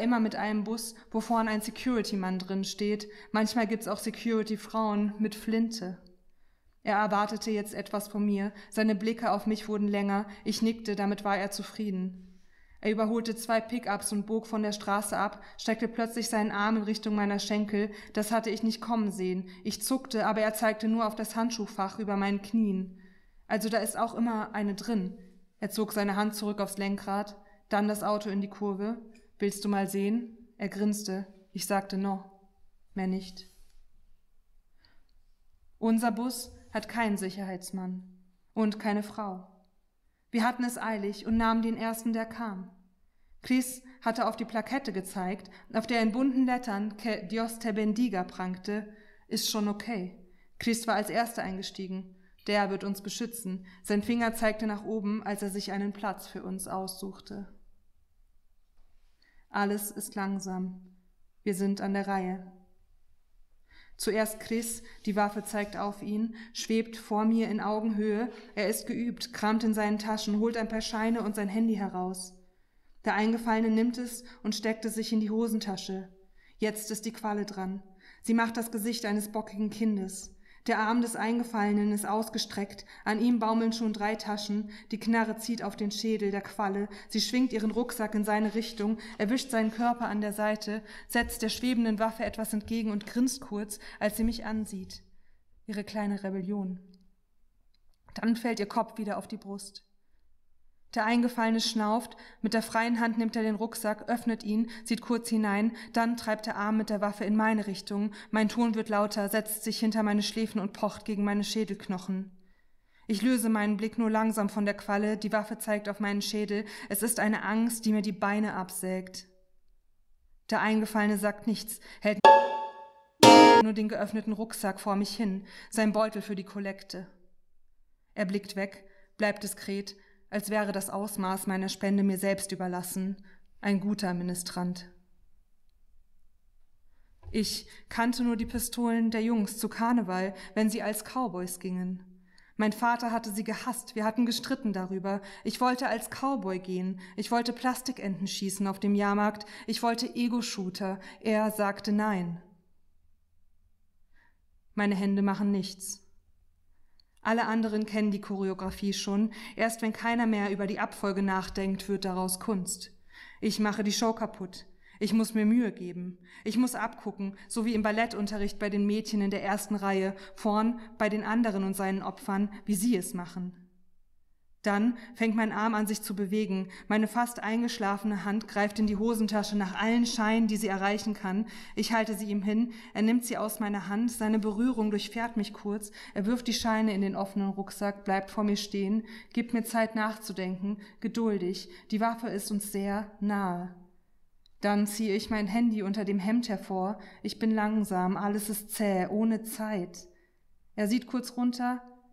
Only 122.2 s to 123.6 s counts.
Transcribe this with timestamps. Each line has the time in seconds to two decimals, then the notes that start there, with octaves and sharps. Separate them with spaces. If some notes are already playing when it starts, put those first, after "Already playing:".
122.25 C#5 A5
123.23 A#3 C4 D#4 G#4 A#4 C5